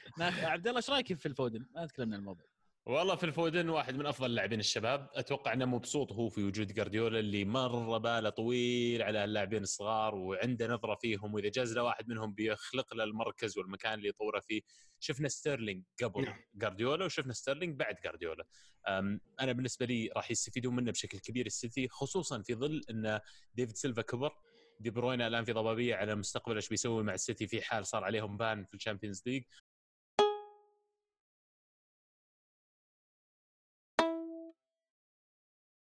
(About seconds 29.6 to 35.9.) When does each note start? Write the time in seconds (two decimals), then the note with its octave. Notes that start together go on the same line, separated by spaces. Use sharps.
30.19 G#4
33.99 E4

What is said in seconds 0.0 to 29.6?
عبد الله إيش رأيك في الفودن؟ ما تكلمنا عن الموضوع. والله في الفودن واحد من أفضل اللاعبين الشباب. أتوقع إنه مبسوط هو في وجود جارديولا اللي مره باله طويل على اللاعبين الصغار وعنده نظرة فيهم. وإذا جاز له واحد منهم بيخلق له المركز والمكان اللي يطوره فيه. شفنا ستيرلينج قبل نعم. جارديولا وشفنا ستيرلينج بعد جارديولا. أنا بالنسبة لي راح يستفيدون منه بشكل كبير السيتي خصوصا في ظل إن ديفيد سيلفا كبر. دي بروينا الآن في ضبابية على مستقبل إيش بيسوي مع السيتي في حال صار عليهم ban في ال Champions League